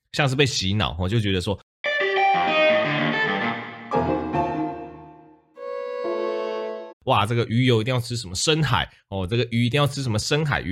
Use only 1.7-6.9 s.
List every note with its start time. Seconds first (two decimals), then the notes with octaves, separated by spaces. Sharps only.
1.86 D5
2.01 G4
2.18 G5
2.34 F2
2.47 D#4
2.70 A2
2.85 D3
2.98 D#2
3.13 A4
3.27 G2
3.41 A#2
3.91 E2 B2 A#4 C5 G#5 D6
4.06 D#3 F#4 C5
4.33 D#2 F4 A5
4.55 D#3
5.58 B4 C#5
6.05 A3 F4